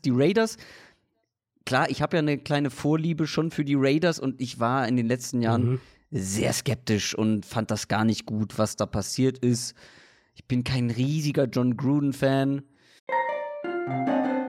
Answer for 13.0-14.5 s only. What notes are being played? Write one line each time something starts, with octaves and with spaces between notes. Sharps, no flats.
C5 A#5
D5
F4
C3 F5
C4 D4 G#4 C#5 D#5 F#5
B3 C4 D4 B4 C5